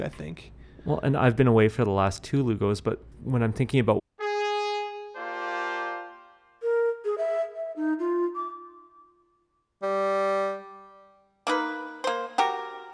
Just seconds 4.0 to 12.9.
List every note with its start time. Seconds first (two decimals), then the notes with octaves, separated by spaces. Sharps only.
4.21 G#4
5.16 A#3 F4 G4 C5 D5 A5
6.62 A#4
7.05 G#4
7.18 E5
7.56 E5
7.76 D#4
7.99 F4
8.36 D6
9.82 G3
11.47 A#3 D#4 B4
12.04 A#3 C5
12.38 F#4 G4 A#4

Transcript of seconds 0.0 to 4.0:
I think Well, and I've been away for the last two Lugos, but when I'm thinking about